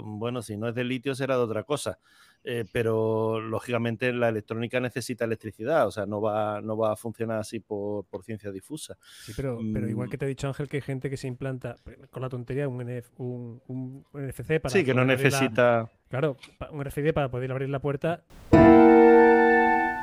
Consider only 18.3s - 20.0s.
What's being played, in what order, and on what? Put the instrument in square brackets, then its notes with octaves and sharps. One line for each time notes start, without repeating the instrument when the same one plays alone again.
[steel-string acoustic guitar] A#3 [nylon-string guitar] E4 [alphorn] A#4 [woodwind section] F#5 G5 A5